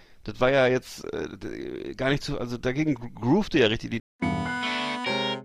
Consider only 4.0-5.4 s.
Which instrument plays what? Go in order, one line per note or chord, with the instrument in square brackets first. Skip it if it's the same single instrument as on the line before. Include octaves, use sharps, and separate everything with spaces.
[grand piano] E1 G2 C#7 [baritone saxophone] B3
[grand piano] F#6 C7
[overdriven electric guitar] A3 D4
[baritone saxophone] C3 [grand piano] G#3 C#5 [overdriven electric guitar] A#4